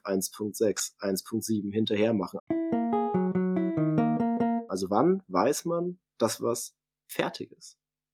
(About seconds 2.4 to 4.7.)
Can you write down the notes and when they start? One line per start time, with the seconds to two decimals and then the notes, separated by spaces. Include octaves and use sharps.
2.50 E4
2.72 A#3
2.93 G#4
3.14 F#3
3.35 F#3
3.56 E4
3.77 D#3
3.98 A#3
4.20 A#3
4.40 A#3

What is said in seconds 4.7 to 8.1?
Also wann weiß man, dass was fertig ist?